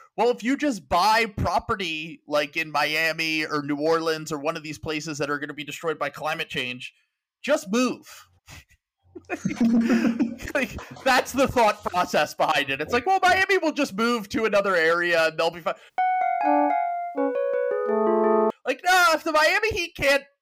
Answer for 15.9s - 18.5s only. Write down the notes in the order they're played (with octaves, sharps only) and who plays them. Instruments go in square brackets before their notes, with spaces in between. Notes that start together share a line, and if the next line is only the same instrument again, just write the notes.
[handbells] F#5
F5
G#5
[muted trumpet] D4 [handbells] F#5
[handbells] F5
[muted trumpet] C#4 [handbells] B4
[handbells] C#5
B4
G#4
[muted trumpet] A3 [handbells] G#4
[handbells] F4
G#4